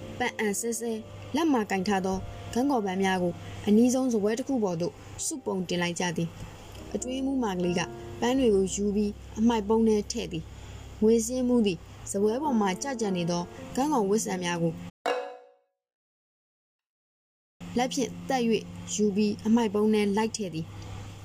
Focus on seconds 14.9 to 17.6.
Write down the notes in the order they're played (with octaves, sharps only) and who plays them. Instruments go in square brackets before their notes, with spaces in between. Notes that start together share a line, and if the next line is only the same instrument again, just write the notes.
[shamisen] B4 C#5 F#5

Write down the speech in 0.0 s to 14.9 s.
ပန်အန်ဆဲဆဲလက်မှာကင်ထားသောဂန်းကော်ပန်းများကိုအနီးဆုံးဇပွဲတစ်ခုပေါ်သို့စုပုံတင်လိုက်ကြသည်အတွင်းမှုမာကလေးကပန်းတွေကိုယူပြီးအမိုက်ပုံးထဲထည့်သည်ငွေစင်းမှုသည်ဇပွဲပေါ်မှာကြကြနေသောကန်းကောင်ဝစ်ဆံများကို